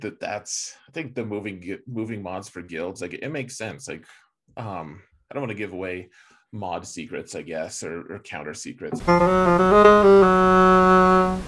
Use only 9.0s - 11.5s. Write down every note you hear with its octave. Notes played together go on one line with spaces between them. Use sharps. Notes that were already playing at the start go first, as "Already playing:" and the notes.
F3
F3
F#3
F3
F#3
G#3
G#3
G3
F#3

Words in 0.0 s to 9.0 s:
that that's I think the moving moving mods for guilds like it makes sense. Like, um, I don't want to give away mod secrets, I guess, or, or counter secrets